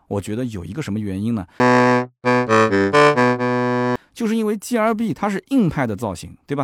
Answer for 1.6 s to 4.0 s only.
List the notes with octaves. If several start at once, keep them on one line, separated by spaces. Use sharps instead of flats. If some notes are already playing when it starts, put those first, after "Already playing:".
Already playing: B2
B2
A2
G2
D3
B2
B2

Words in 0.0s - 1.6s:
我觉得有一个什么原因呢？